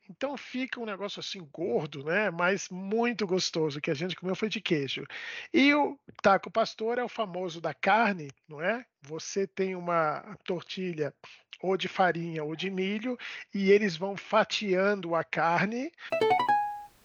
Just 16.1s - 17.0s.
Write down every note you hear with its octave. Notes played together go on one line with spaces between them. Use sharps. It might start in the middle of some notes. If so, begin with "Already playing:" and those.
E5
A4
F#5
B5
G#5